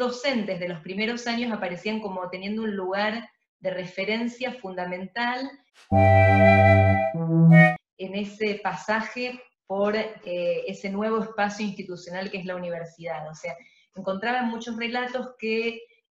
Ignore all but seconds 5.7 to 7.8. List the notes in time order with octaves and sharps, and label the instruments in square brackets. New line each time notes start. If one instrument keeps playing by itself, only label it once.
[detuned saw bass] G2 [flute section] E5 G5
[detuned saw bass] E3
[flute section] D#5 F#5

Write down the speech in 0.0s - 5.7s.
docentes de los primeros años aparecían como teniendo un lugar de referencia fundamental